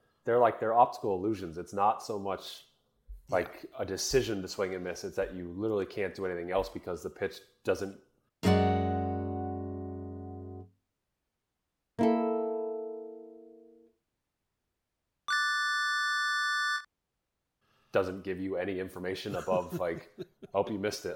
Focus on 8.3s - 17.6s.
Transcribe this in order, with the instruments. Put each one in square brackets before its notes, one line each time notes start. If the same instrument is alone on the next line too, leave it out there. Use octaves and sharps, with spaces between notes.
[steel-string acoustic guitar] F#2 G#3 D#4 F#4 D5 F#5
[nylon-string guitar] A#3 E4 A4
[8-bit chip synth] D6 F#6 A6